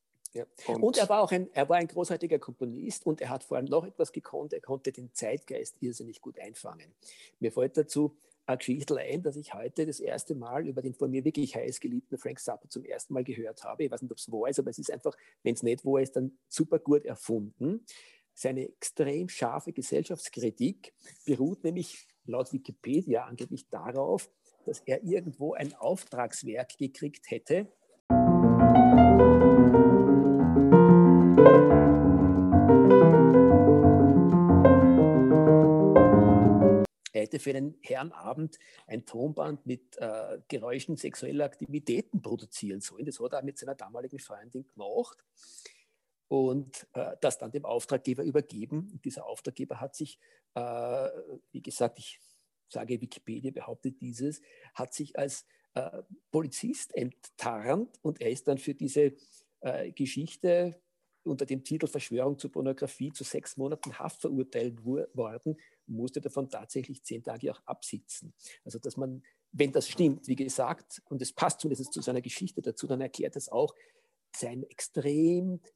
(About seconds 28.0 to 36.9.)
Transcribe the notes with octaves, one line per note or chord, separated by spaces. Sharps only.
B1
F3
A#2
B1
B2 F#5
E1
F5
G3
B4
E2
C2 B4
B2
C2 A#4
G3
C#3
C#3
E2
C#3
F3 A#4
F3
F2
F2
D3 B4
C5
D3 B4
D2
D2
F#2
F#2
F#2
G1
C3 A#4
G3
B4
E3
A#4
C3
F2 B4
G1
D3
G1
C#3
F3
F3
F#1
F2 C5
F2
D#3
C3
D#3
D#3
D#3
G3
A#1 C5
G#2
A#1
G#2
G3 C#5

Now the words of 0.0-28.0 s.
Ja. Und, und, er war auch ein, er war ein großartiger Komponist und er hat vor allem noch etwas gekonnt, er konnte den Zeitgeist irrsinnig gut einfangen. Mir fällt dazu ein Geschichte ein, dass ich heute das erste Mal über den von mir wirklich heiß geliebten Frank Zappa zum ersten Mal gehört habe. Ich weiß nicht, ob es wahr ist, aber es ist einfach, wenn es nicht wahr ist, dann super gut erfunden. Seine extrem scharfe Gesellschaftskritik beruht nämlich laut Wikipedia angeblich darauf, dass er irgendwo ein Auftragswerk gekriegt hätte.